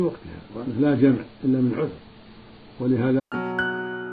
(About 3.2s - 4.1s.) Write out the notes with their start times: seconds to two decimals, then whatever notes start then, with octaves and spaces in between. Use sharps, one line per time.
3.32 B2 F#3 F6
3.59 F#6